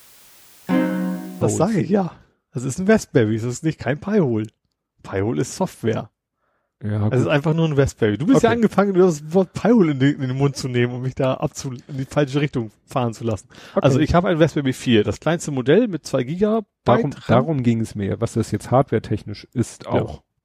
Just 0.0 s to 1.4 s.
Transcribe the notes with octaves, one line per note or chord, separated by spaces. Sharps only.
F#3 C4 D#4